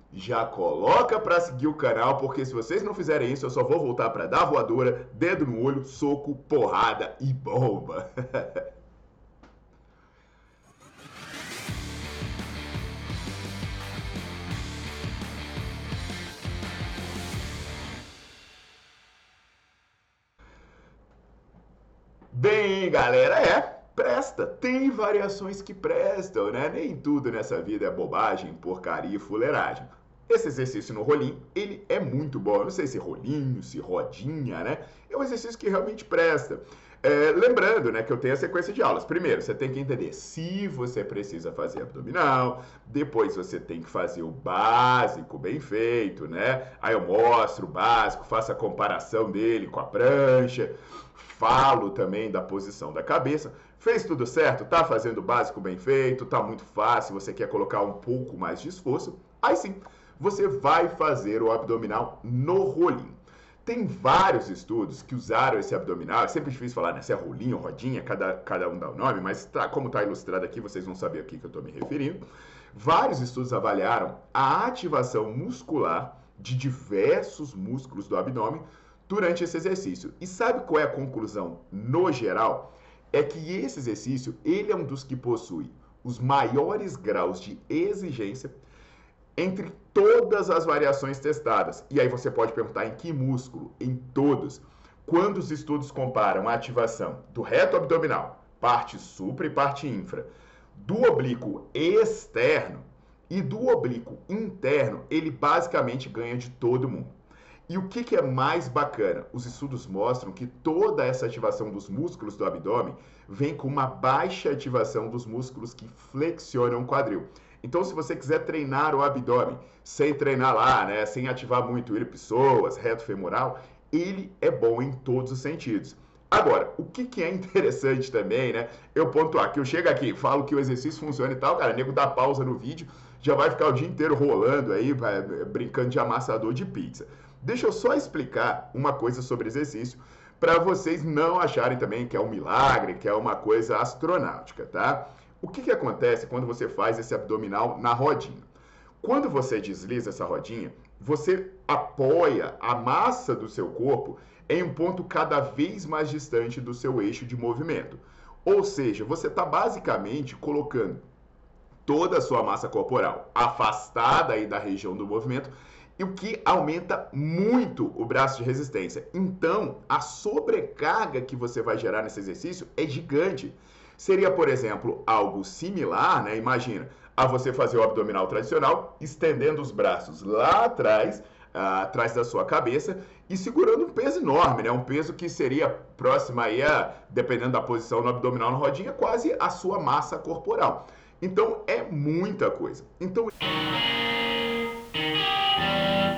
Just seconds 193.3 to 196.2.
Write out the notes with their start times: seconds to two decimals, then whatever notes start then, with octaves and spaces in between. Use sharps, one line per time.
193.42 D#3 F#3
193.73 A#3 G#4
194.95 D#3
195.15 G4 G#4
195.58 E2 G3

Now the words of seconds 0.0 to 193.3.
já coloca para seguir o canal, porque se vocês não fizerem isso, eu só vou voltar para dar voadora, dedo no olho, soco, porrada e bomba. Bem, galera, é, presta. Tem variações que prestam, né? Nem tudo nessa vida é bobagem, porcaria e fuleiragem. Esse exercício no rolinho, ele é muito bom. não sei se rolinho, se rodinha, né? É um exercício que realmente presta. É, lembrando, né, que eu tenho a sequência de aulas. Primeiro, você tem que entender se você precisa fazer abdominal. Depois, você tem que fazer o básico bem feito, né? Aí eu mostro o básico, faço a comparação dele com a prancha falo também da posição da cabeça. Fez tudo certo? Tá fazendo o básico bem feito? Tá muito fácil? Você quer colocar um pouco mais de esforço? Aí sim, você vai fazer o abdominal no rolinho. Tem vários estudos que usaram esse abdominal. É sempre difícil falar né, se é rolinho rodinha, cada, cada um dá o um nome, mas tá, como está ilustrado aqui, vocês vão saber aqui que eu estou me referindo. Vários estudos avaliaram a ativação muscular de diversos músculos do abdômen durante esse exercício. E sabe qual é a conclusão no geral? É que esse exercício, ele é um dos que possui os maiores graus de exigência entre todas as variações testadas. E aí você pode perguntar em que músculo? Em todos. Quando os estudos comparam a ativação do reto abdominal, parte supra e parte infra, do oblíquo externo e do oblíquo interno, ele basicamente ganha de todo mundo. E o que, que, é mais bacana? Os estudos mostram que toda essa ativação dos músculos do abdômen vem com uma baixa ativação dos músculos que flexionam o quadril. Então, se você quiser treinar o abdômen sem treinar lá, né, sem ativar muito ele, pessoas, reto femoral, ele é bom em todos os sentidos. Agora, o que, que é interessante também, né? Eu pontuar que eu chego aqui, falo que o exercício funciona e tal, cara, nego dá pausa no vídeo, já vai ficar o dia inteiro rolando aí, vai, brincando de amassador de pizza. Deixa eu só explicar uma coisa sobre exercício para vocês não acharem também que é um milagre, que é uma coisa astronáutica, tá? O que, que acontece quando você faz esse abdominal na rodinha? Quando você desliza essa rodinha, você apoia a massa do seu corpo em um ponto cada vez mais distante do seu eixo de movimento. Ou seja, você está basicamente colocando toda a sua massa corporal afastada aí da região do movimento e o que aumenta muito o braço de resistência. Então, a sobrecarga que você vai gerar nesse exercício é gigante. Seria, por exemplo, algo similar, né? Imagina, a você fazer o abdominal tradicional, estendendo os braços lá atrás, uh, atrás da sua cabeça e segurando um peso enorme, né? Um peso que seria próximo aí a, dependendo da posição no abdominal na rodinha, quase a sua massa corporal. Então é muita coisa. Então